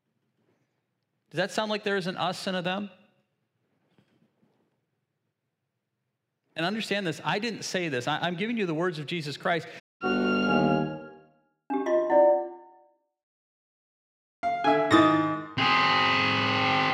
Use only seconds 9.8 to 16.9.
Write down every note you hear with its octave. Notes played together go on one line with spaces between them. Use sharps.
G1 F#4 F6
D#2 G#5
D4 G4
F4 D#5 C6
E4 D5 F#5
F5
D3 E5 G#5
G#2 D#3 E4 D#6 A6 A#6
C4 G#4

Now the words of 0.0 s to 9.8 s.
Does that sound like there is an us and a them? And understand this, I didn't say this. I, am giving you the words of Jesus Christ.